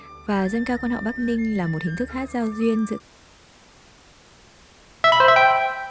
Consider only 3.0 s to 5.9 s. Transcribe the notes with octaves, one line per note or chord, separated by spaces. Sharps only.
E5
B5
C5
E5
G5